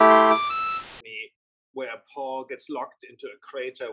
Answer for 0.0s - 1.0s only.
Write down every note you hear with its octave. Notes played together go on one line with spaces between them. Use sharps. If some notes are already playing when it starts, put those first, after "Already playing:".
Already playing: A3 E4 G4
C6
D6
E6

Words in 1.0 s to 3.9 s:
me where Paul gets locked into a crater